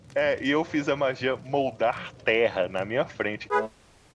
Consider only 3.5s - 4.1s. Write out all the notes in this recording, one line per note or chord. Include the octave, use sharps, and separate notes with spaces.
A2 G#4 B4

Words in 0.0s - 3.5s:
é, e eu fiz a magia moldar terra na minha frente.